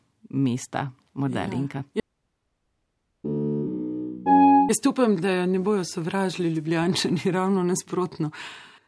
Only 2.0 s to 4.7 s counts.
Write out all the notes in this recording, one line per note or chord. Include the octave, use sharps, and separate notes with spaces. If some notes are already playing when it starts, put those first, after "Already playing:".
D2
B1
F#2 G#5